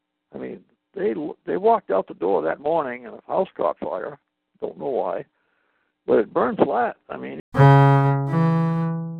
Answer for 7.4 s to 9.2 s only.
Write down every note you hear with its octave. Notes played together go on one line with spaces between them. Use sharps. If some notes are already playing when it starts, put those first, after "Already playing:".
C#3
E3